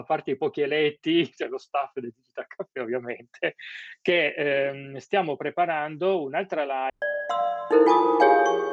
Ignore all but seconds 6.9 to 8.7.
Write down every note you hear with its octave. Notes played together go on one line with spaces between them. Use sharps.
D5
F5 C6 E6
D#4 E4 A4 A#4 C5
F4 G#5 A5 D6 D#6
G4 G#4 C#5 F5 G#5
C#6